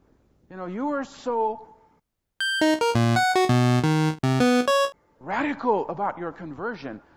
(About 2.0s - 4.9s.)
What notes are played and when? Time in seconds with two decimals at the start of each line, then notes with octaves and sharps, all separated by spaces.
2.40 G6
2.61 D#4
2.81 A#4
2.95 A#2
3.16 F#5
3.35 F#4
3.49 B2
3.84 D#3
4.23 C3
4.40 B3
4.68 C#5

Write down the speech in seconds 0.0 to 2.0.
You know, you were so